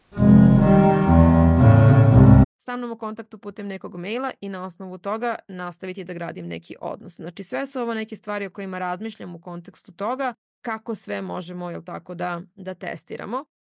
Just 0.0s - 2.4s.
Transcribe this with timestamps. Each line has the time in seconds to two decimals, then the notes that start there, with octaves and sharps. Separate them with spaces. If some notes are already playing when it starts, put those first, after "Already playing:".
0.14 F1 G#3
0.60 D#3 G3
1.08 E2
1.58 A2 C#3
2.12 C2 G#2